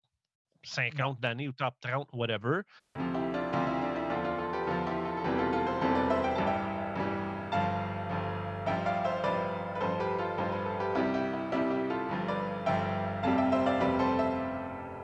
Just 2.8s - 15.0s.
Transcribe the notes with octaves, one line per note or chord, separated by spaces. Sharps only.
D2 C3 F3
E4 G4
D4 F4
D2 C3 F3 D4 F4
E4
D4
E4
E2 D3 F3 D4 F4
D4 F4
F4 A4
G4 B4
E2 D3 F3 F4 A4
E4 G4
F4 A4
A4
E1 E2 C3 E3 G3 G4 B4
F4 A4
F4 A4
A4 C5
E1 E2 C3 E3 G3 A4 C5
B4 D5
C5 E5
G5
A1 G2 E3 G3 A5
E5 G5
A1 G2 E3 G3
G1 G2 F3 F5 A5
G1 G2 F3
A1 G2 F3 E5 G5
D5 F5
C5 E5
A1 G2 F3 B4 D5
B4
A1 G2 F3 A4 C5
G4 B4
F4 A4
A1 G2 F3 C5
B4
A4
G4 B4
C2 C3 G3 E4 G4
E4 G4
E4
C2 C3 G3 E4
E4 G4
F4 A4
G1 G2 F3
B4 D5
G1 G2 F3 E5 G5
F1 F2 C3 G3 F5 A5
E5 G5
C5 E5
D5 F5
F1 F2 C3 G3 B4 D5
A4 C5
E5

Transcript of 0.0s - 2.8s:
50 d'années ou top 30, whatever,